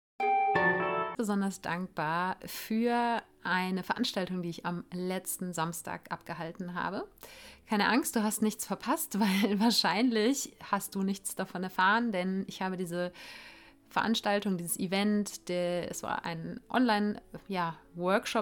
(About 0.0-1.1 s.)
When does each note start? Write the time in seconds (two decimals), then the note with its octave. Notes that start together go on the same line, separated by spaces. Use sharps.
0.20 G#4 G5
0.55 F3 F#4 D5 A5 A#5 C#6
0.80 E4 A4